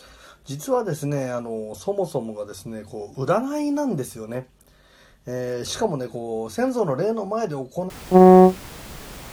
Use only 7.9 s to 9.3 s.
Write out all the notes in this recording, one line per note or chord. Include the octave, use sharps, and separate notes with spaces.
F#3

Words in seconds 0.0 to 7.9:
実はですね、あの、そもそもがですね、こう、占いなんですよね。えー、しかもね、こう、先祖の霊の前で行う